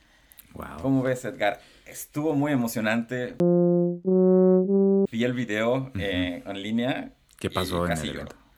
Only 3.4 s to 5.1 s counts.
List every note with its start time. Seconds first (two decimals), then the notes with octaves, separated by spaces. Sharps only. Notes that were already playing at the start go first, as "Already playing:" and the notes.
Already playing: F3
4.07 F#3
4.67 G3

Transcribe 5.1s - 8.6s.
Vi el video eh, en línea. ¿Qué pasó en el evento?